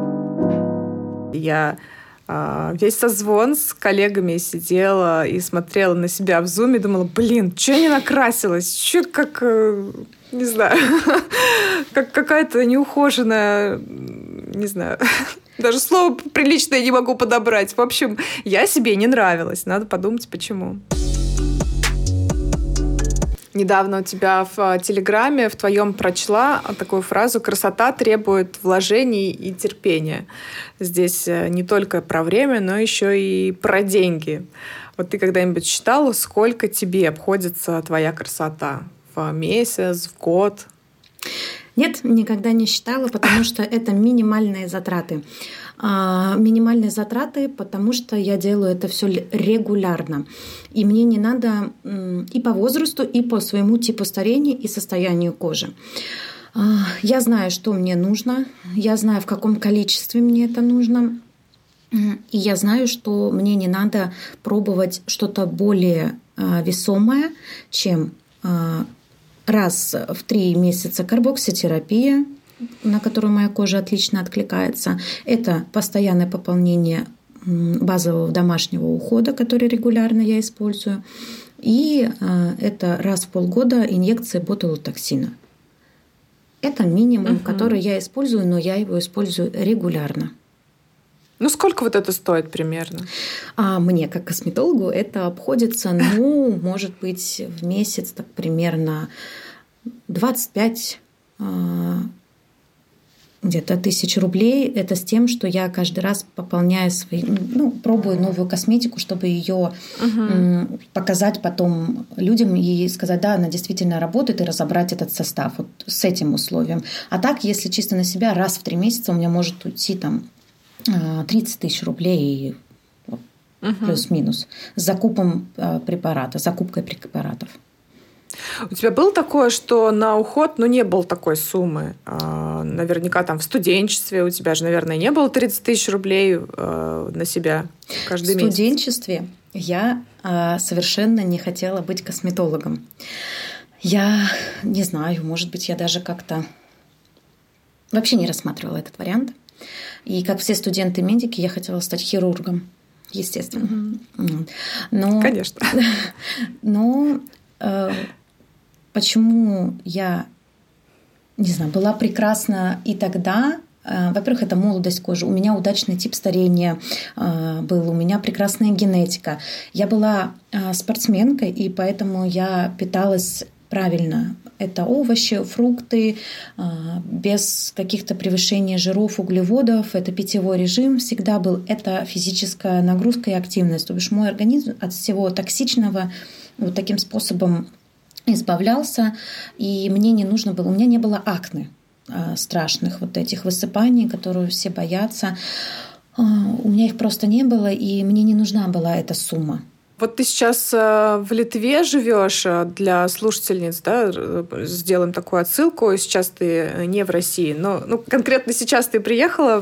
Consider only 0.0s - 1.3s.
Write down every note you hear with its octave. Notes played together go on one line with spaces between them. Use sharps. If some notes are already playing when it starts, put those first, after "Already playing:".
Already playing: D3 G3 B3 D#4
G#2 F3 B3 D#4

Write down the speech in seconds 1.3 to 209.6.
и я э, весь созвон с коллегами сидела и смотрела на себя в зуме, думала, блин, что я не накрасилась, что как, э, не знаю, как какая-то неухоженная, не знаю, Даже слово приличное не могу подобрать. В общем, я себе не нравилась. Надо подумать, почему. Недавно у тебя в а, Телеграме в твоем прочла такую фразу «красота требует вложений и терпения». Здесь э, не только про время, но еще и про деньги. Вот ты когда-нибудь считала, сколько тебе обходится твоя красота? В месяц, в год? Нет, никогда не считала, потому что это минимальные затраты. А, минимальные затраты, потому что я делаю это все регулярно. И мне не надо и по возрасту, и по своему типу старения и состоянию кожи. А, я знаю, что мне нужно, я знаю, в каком количестве мне это нужно. И я знаю, что мне не надо пробовать что-то более весомая, чем раз в три месяца карбокситерапия, на которую моя кожа отлично откликается. Это постоянное пополнение базового домашнего ухода, который регулярно я использую. И это раз в полгода инъекция ботулотоксина. Это минимум, угу. который я использую, но я его использую регулярно. Ну, сколько вот это стоит примерно? А мне, как косметологу, это обходится, ну, может быть, в месяц так примерно 25 а, где-то тысяч рублей. Это с тем, что я каждый раз пополняю свои, ну, пробую новую косметику, чтобы ее угу. показать потом людям и сказать, да, она действительно работает, и разобрать этот состав вот с этим условием. А так, если чисто на себя, раз в три месяца у меня может уйти там 30 тысяч рублей угу. плюс-минус с закупом а, препарата, закупкой препаратов. У тебя было такое, что на уход, ну, не было такой суммы? А, наверняка там в студенчестве у тебя же, наверное, не было 30 тысяч рублей а, на себя каждый месяц. В студенчестве я совершенно не хотела быть косметологом. Я не знаю, может быть, я даже как-то вообще не рассматривала этот вариант. И как все студенты-медики, я хотела стать хирургом, естественно. Угу. Но, Конечно. Но э, почему я, не знаю, была прекрасна и тогда, э, во-первых, это молодость кожи. У меня удачный тип старения э, был, у меня прекрасная генетика. Я была э, спортсменкой, и поэтому я питалась правильно. Это овощи, фрукты, а, без каких-то превышения жиров, углеводов. Это питьевой режим всегда был. Это физическая нагрузка и активность. То бишь мой организм от всего токсичного вот таким способом избавлялся, и мне не нужно было, у меня не было акне а, страшных вот этих высыпаний, которые все боятся. А, у меня их просто не было, и мне не нужна была эта сумма. Вот ты сейчас э, в Литве живешь э, для слушательниц, да, сделаем такую отсылку. Сейчас ты не в России, но ну, конкретно сейчас ты приехала